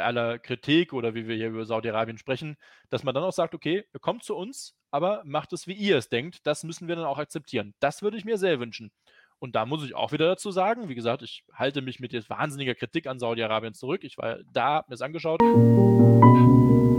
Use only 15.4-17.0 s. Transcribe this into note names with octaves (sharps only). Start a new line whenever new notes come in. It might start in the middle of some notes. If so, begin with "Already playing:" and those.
Already playing: A#3 A#5
A#2
G3
A#2
B2 B5
C#2
A#3